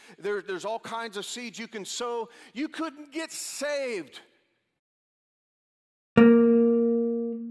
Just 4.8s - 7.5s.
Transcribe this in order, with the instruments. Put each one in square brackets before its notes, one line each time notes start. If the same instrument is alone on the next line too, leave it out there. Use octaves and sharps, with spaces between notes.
[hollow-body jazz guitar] A#3